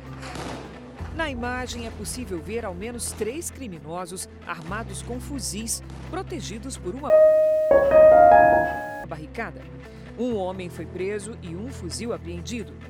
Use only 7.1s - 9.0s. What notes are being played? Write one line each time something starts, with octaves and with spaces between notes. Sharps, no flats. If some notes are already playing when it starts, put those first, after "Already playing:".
Already playing: D#5
C#5
D#5
F5
G#5
G#5